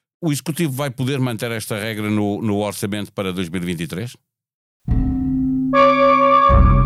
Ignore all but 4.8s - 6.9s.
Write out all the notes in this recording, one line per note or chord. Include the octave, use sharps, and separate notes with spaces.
D3 C4
C#5 C#6 D6
F#1 C2